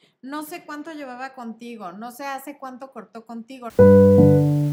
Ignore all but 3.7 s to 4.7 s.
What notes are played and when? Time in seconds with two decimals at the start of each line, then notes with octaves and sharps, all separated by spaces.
3.79 G2 B4
4.18 D3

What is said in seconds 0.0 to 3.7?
No sé cuánto llevaba contigo. No sé hace cuánto cortó contigo.